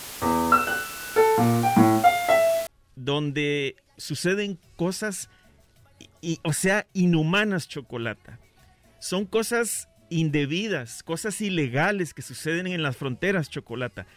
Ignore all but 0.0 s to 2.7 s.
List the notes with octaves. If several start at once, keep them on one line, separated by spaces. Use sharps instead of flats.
E2
E6
F#6
A4
A#2
G5
A2
F5
E5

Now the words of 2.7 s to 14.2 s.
donde suceden cosas, y, o sea, inhumanas, Chocolata. Son cosas indebidas, cosas ilegales que suceden en las fronteras, Chocolata.